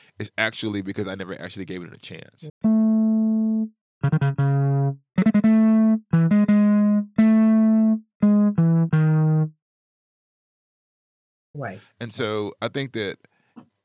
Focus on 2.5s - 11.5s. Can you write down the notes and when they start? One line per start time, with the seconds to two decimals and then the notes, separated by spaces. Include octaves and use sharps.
2.64 A3
4.04 C#3
4.12 D#3
4.21 C#3
4.38 C#3
5.18 F#3
5.26 A3
5.34 G#3
5.44 A3
6.13 E3
6.31 G#3
6.48 G#3
7.18 A3
8.22 G#3
8.58 E3
8.93 D#3